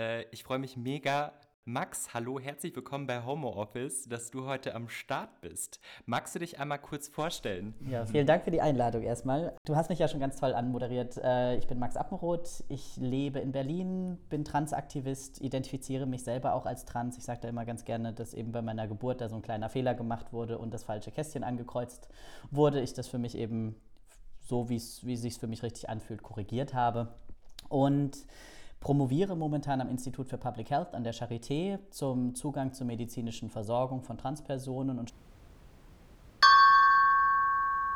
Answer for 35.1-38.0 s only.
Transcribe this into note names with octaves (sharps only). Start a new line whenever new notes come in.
C#6 D6 G6 A6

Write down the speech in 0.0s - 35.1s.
äh, ich freue mich mega, Max, hallo, herzlich willkommen bei Homo Office, dass du heute am Start bist. Magst du dich einmal kurz vorstellen? Ja, vielen Dank für die Einladung erstmal. Du hast mich ja schon ganz toll anmoderiert. Äh, ich bin Max Appenroth, ich lebe in Berlin, bin Transaktivist, identifiziere mich selber auch als Trans. Ich sage da immer ganz gerne, dass eben bei meiner Geburt da so ein kleiner Fehler gemacht wurde und das falsche Kästchen angekreuzt wurde. Ich das für mich eben so, wie es sich für mich richtig anfühlt, korrigiert habe. Und promoviere momentan am Institut für Public Health an der Charité zum Zugang zur medizinischen Versorgung von Transpersonen und